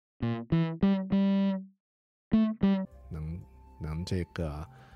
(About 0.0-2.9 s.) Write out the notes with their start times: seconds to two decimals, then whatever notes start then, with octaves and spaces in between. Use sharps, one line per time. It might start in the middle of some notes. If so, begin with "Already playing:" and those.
0.22 A#2
0.52 E3
0.83 G3
1.12 G3
2.33 A3
2.63 G3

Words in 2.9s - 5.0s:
能能这个，